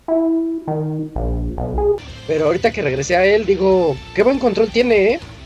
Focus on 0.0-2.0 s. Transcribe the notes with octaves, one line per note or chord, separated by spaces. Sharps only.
E4
D#3
A#1
B1
G#4